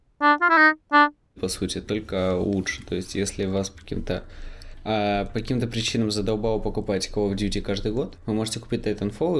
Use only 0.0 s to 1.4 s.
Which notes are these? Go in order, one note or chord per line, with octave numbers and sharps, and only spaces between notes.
D4
F4
E4
D#4
D4